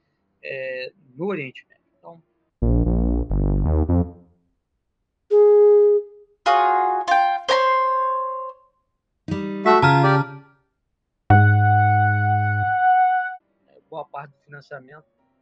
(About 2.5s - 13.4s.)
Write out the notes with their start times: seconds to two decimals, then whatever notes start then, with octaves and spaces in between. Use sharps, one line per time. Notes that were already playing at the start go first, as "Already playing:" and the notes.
2.62 A#1
2.86 A#1
3.30 G1
3.65 D#2
3.89 F2
5.31 G#4
6.46 F4 F#4 G#4 C#5
7.08 F4 G5
7.49 C5 C#5 A#5 C6
9.28 G3 D#4
9.66 A3 F#4 E5 B6
9.82 C#3 F4 A5 A#5 F6
10.03 G4 D5
11.30 G#2 F#5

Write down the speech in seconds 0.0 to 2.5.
é, no Oriente Médio. Então,